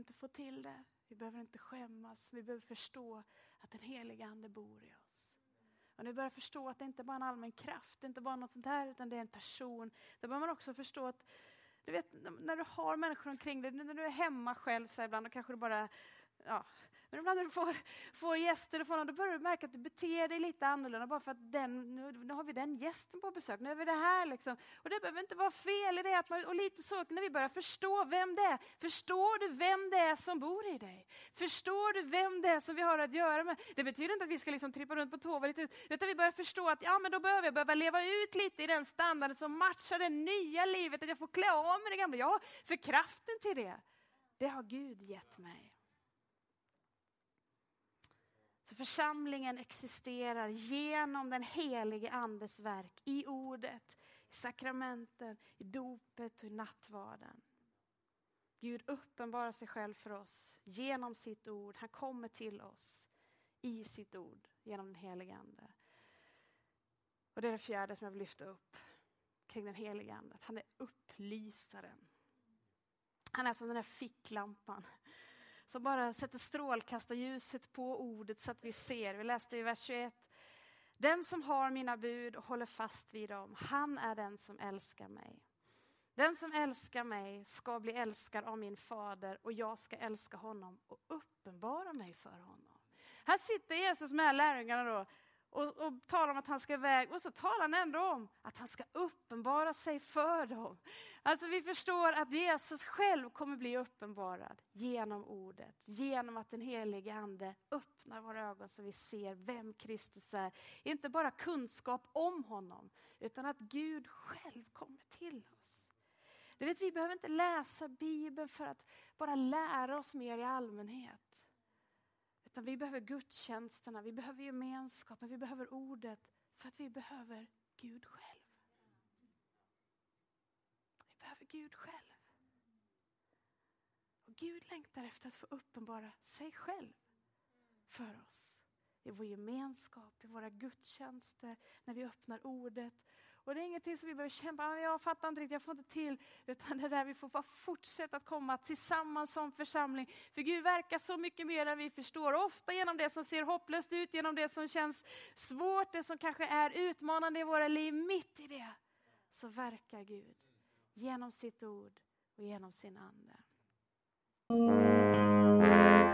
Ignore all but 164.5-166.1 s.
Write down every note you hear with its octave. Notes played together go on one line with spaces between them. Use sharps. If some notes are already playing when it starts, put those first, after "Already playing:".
Already playing: A#3
G#2
G#3
F2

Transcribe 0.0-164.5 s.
inte få till det, vi behöver inte skämmas, vi behöver förstå att den heliga Ande bor i oss. Och när vi börjar förstå att det inte bara är en allmän kraft, det är inte bara något sånt här, utan det är en person. Då börjar man också förstå att du vet, när du har människor omkring dig, när du är hemma själv så ibland, då kanske du bara ja. Men ibland när du får, får gäster, och får någon, då börjar du märka att du beter dig lite annorlunda bara för att den, nu, nu har vi den gästen på besök, nu är vi det här. Liksom. Och det behöver inte vara fel i det. Att man, och lite så när vi börjar förstå vem det är. Förstår du vem det är som bor i dig? Förstår du vem det är som vi har att göra med? Det betyder inte att vi ska liksom trippa runt på tå utan vi börjar förstå att ja, men då behöver jag behöva leva ut lite i den standarden som matchar det nya livet, att jag får klä av mig det gamla. Ja, för kraften till det, det har Gud gett mig. Så församlingen existerar genom den helige Andes verk i ordet, i sakramenten, i dopet och i nattvarden. Gud uppenbarar sig själv för oss genom sitt ord. Han kommer till oss i sitt ord genom den helige Ande. Och det är det fjärde som jag vill lyfta upp kring den helige Ande. Han är upplysaren. Han är som den där ficklampan som bara sätter strålkastarljuset på ordet så att vi ser. Vi läste i vers 21. Den som har mina bud och håller fast vid dem, han är den som älskar mig. Den som älskar mig ska bli älskad av min fader och jag ska älska honom och uppenbara mig för honom. Här sitter Jesus med lärjungarna då och, och talar om att han ska iväg och så talar han ändå om att han ska uppenbara sig för dem. Alltså vi förstår att Jesus själv kommer bli uppenbarad genom ordet, genom att den helige Ande öppnar våra ögon så vi ser vem Kristus är. Inte bara kunskap om honom, utan att Gud själv kommer till oss. Du vet, vi behöver inte läsa Bibeln för att bara lära oss mer i allmänhet. Utan vi behöver gudstjänsterna, vi behöver gemenskapen, vi behöver ordet för att vi behöver Gud själv. Vi behöver Gud själv. Och Gud längtar efter att få uppenbara sig själv för oss. I vår gemenskap, i våra gudstjänster, när vi öppnar ordet och det är ingenting som vi behöver kämpa jag fattar inte riktigt, jag får inte till. Utan det är där vi får bara fortsätta att komma tillsammans som församling. För Gud verkar så mycket mer än vi förstår. Ofta genom det som ser hopplöst ut, genom det som känns svårt, det som kanske är utmanande i våra liv. Mitt i det så verkar Gud genom sitt ord och genom sin ande.